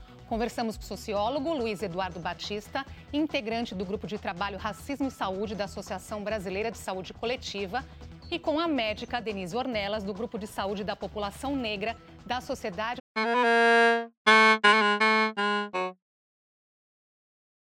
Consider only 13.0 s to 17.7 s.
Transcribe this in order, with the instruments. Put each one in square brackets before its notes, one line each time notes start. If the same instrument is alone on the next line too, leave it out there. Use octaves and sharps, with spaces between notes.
[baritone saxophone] A3
A#3
B3
A#3
A3
G#3
A3
G#3
A3
G#3
F#3